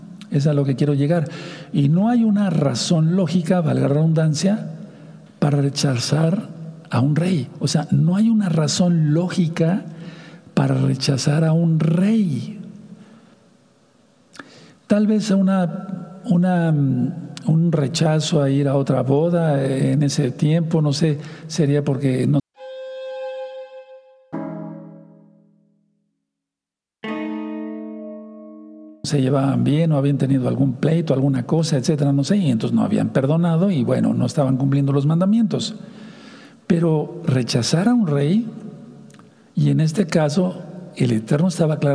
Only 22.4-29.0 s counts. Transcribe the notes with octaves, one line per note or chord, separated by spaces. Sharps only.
C5 G#5
E3 G#3 C#4 D#4 E4
A3 D#4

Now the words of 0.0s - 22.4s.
es a lo que quiero llegar. Y no hay una razón lógica, valga la redundancia, para rechazar a un rey. O sea, no hay una razón lógica para rechazar a un rey. Tal vez una, una, un rechazo a ir a otra boda en ese tiempo, no sé, sería porque no